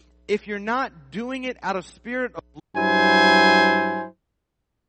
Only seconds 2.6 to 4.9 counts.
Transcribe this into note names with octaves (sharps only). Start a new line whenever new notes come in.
G2 F#3 E4 C5 G#5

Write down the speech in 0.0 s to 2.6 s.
if you're not doing it out of spirit of